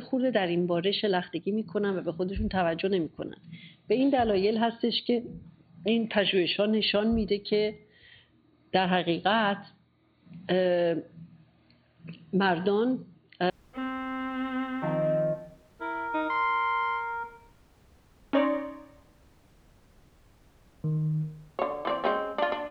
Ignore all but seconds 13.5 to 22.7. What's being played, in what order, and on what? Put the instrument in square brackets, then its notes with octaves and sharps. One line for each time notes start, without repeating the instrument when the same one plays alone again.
[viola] C4
[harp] D#3 F3
[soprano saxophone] E4 [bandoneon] A#4
[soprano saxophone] D#4
C6
[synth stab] C#4 D#4 C#5 D5 C6 A#6
[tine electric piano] D#3
[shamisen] D3 C#5
E3 C4 D5
G#3 C4 C#4
D4 F4
D4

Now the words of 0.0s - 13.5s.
خورده در این باره شلختگی می‌کنن و به خودشون توجه نمی‌کنن. به این دلایل هستش که این پژوهش ها نشان میده که در حقیقت مردان